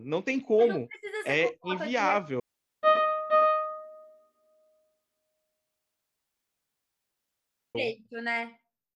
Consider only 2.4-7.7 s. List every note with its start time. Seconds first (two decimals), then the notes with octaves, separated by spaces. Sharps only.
2.84 D#5
3.31 D#5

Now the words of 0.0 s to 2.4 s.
Não tem como. Não É falta de inviável.